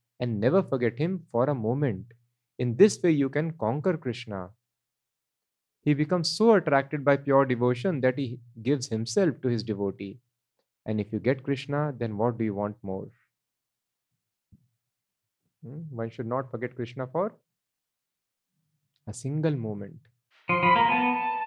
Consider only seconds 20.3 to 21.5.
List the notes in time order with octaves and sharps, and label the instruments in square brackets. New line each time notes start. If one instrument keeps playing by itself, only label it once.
[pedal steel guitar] F3 [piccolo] C6
[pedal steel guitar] F3 [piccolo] B5
[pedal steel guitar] A#3 [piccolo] A#5
[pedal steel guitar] B3 [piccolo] A5